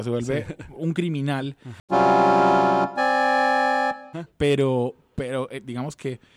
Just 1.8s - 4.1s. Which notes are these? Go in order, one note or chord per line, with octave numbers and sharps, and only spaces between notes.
C3 F#3 G3 C#4 F4
C4 D5 G#5